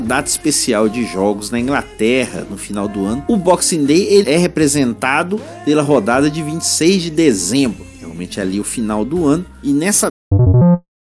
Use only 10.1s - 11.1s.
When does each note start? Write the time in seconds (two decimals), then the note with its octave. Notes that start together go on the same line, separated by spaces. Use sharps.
10.31 G2
10.39 B2
10.46 F#2
10.54 B2
10.61 F3